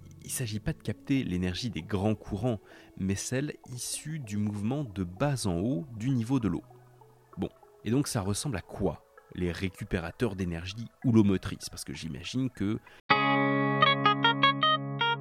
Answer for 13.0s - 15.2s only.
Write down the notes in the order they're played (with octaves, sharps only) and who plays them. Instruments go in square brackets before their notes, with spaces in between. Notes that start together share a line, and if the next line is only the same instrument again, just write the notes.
[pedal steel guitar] C#3 G#3 C#4 G#4
D#5
C#5
G#4
A#4
C#5
D#5
A#4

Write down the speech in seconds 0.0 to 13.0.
il ne s'agit pas de capter l'énergie des grands courants, mais celle issue du mouvement de bas en haut du niveau de l'eau. Bon, et donc ça ressemble à quoi les récupérateurs d'énergie ou l'eau motrice? Parce que j'imagine que